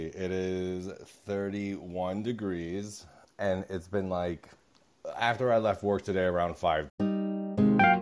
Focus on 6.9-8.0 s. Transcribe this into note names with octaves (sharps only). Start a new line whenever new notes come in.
G3 D#4
D#2 C3 G#3
F#3 A#3 F4 F5 G5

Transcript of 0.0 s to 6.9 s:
It is 31 degrees, and it's been like after I left work today around five.